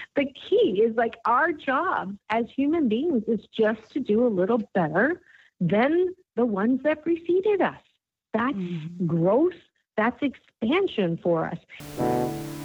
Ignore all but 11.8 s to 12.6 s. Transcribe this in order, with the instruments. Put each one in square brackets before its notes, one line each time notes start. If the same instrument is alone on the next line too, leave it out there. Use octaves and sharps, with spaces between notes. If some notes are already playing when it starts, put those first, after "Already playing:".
Already playing: [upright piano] D3
[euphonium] B2 [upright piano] D3 A3 E4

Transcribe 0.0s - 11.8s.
the key is like our job as human beings is just to do a little better than the ones that preceded us that's mm-hmm. growth that's expansion for us.